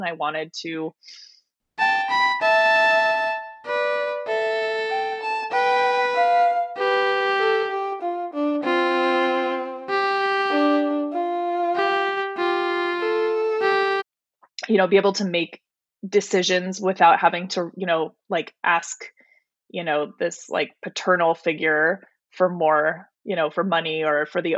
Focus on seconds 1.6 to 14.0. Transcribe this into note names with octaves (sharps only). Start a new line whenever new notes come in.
G5 A5
B5
E5 A5
B4 D5
A4 E5
G5
A5
B4 G5
F5
G4 B4
A4
G4
F4
D4
C4 F4
G4
D4
F4
G4
F4 G4
A4
G4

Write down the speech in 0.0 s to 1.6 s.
and I wanted to,